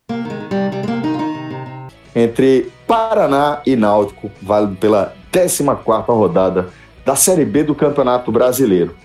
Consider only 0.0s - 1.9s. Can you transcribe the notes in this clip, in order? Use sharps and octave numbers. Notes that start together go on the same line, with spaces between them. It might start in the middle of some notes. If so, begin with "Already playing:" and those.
C3 A#3
D#3 G#3
D#3
G3
C3
C3 G3
G#3
C3 A#3
D#3 D#4
F4
D#3 D#4
C3
C3
C3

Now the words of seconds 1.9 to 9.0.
entre Paraná e Náutico, válido pela 14ª rodada da Série B do Campeonato Brasileiro,